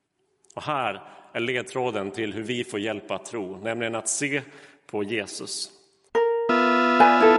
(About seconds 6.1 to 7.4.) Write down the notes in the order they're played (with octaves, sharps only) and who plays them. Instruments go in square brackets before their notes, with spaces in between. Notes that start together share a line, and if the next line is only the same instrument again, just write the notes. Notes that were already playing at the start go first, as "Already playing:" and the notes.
[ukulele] A#4
[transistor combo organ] B3 F4 E5
[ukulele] B4 D5 G#5
E4 A4